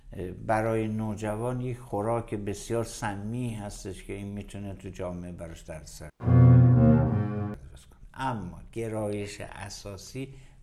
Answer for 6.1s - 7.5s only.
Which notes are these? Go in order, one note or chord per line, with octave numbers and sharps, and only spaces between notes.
F2 B2
D#2
G#2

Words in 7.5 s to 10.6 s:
درست کنه. اما گرایش اساسی